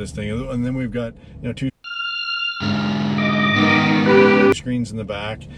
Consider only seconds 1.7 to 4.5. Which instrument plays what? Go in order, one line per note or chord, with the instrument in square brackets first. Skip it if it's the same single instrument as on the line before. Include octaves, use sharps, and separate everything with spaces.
[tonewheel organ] F6
[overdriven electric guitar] G#2 D3
[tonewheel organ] D#5 D6
[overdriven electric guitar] G#2 B3 [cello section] D#3
[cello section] C#4 G4 [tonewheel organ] B4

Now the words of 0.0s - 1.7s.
this thing is. And then we've got you know two